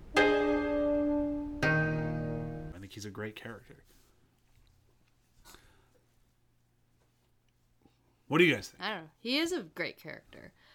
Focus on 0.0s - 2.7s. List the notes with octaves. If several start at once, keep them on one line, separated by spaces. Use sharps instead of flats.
D4 G#4 C5 D#5
A#2 D#3 D#4